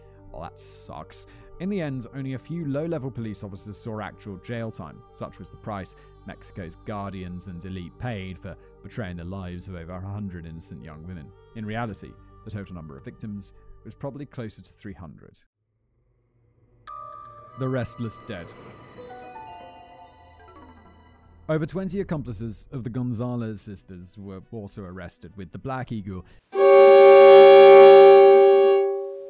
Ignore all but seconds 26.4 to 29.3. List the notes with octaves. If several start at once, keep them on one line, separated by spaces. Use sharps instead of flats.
G4 C#5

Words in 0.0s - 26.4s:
Well, that sucks. In the end, only a few low level police officers saw actual jail time. Such was the price Mexico's guardians and elite paid for betraying the lives of over 100 innocent young women. In reality, the total number of victims was probably closer to 300. The Restless Dead. Over 20 accomplices of the Gonzalez sisters were also arrested, with the Black Eagle